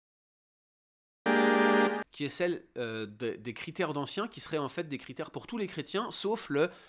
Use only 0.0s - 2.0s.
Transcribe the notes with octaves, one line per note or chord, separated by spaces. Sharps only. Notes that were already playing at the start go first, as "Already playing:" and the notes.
G#3 A#3 D4 G4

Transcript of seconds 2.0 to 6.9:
qui est celle euh, des critères d'anciens qui seraient en fait des critères pour tous les chrétiens, sauf le,